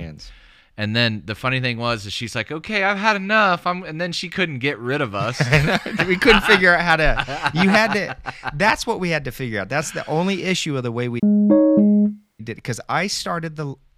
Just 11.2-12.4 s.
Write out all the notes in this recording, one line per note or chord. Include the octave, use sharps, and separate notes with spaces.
G#3
D#4 C#5
G#3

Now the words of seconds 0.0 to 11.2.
fans. And then the funny thing was, is she's like, "Okay, I've had enough." I'm, and then she couldn't get rid of us. we couldn't figure out how to you had to that's what we had to figure out that's the only issue of the way we